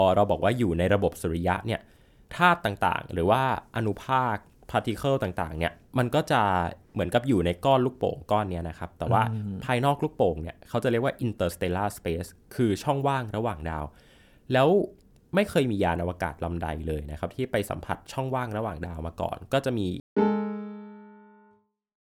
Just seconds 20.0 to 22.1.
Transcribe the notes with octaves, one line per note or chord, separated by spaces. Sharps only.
G#3 A4